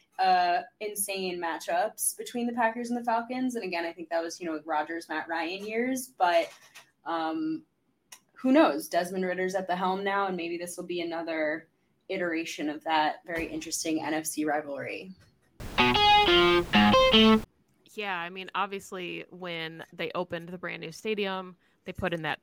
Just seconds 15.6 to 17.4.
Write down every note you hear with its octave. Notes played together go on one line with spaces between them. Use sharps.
B2
G#4
F3
G#2
C5
A3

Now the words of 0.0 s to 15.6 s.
uh, insane matchups between the Packers and the Falcons, and again, I think that was you know Rodgers, Matt Ryan years, but. Um, who knows? Desmond Ridder's at the helm now, and maybe this will be another iteration of that very interesting NFC rivalry.